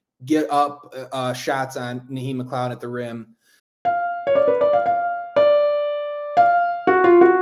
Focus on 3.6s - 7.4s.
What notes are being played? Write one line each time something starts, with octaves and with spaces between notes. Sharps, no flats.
F5
C#5
D5
B4
D5
F5
F5
D5
F5
F#4
F4
F#4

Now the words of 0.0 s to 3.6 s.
get up uh, shots on Naheem McLeod at the rim.